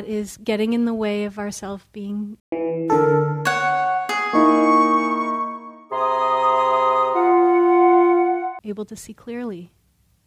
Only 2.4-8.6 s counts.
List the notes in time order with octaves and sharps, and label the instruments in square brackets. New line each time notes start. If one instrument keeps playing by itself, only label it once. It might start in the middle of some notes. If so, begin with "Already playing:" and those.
[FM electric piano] E3
[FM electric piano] D3 A4 [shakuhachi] A#4
[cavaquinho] C#5 F#5
G#4
[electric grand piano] A#3 D#4 E4 [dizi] C#6
[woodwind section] C3 E4 G#4 A#5 C6 D#6
F4 F#5